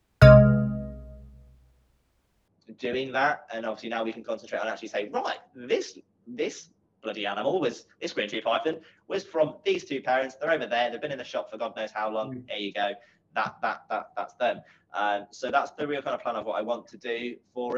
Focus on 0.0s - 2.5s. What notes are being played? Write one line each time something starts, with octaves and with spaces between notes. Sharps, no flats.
B1 C3 G#3 D#5 F6